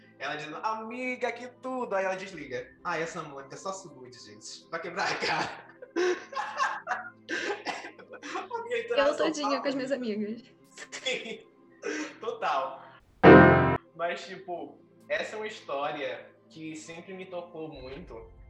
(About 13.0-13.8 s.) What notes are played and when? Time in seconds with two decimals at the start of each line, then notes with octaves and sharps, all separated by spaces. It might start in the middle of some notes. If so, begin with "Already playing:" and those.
13.24 F2 C3 D#3 G3 C4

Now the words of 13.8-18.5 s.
Mas, tipo, essa é uma história que sempre me tocou muito.